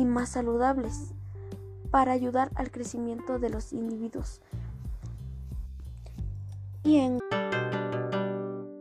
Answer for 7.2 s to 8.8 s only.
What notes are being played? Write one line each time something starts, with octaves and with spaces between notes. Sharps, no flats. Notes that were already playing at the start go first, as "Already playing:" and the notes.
Already playing: G4
G3 D4 A4
B2 C5
G3 D4
B2
G3 D4